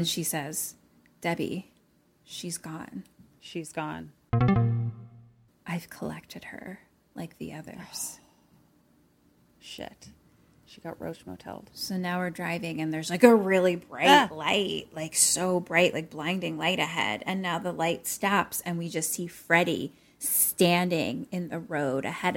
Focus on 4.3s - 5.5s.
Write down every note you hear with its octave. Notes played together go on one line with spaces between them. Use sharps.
A#2
B2
G3
A#2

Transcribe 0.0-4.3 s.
And she says, Debbie, she's gone. She's gone.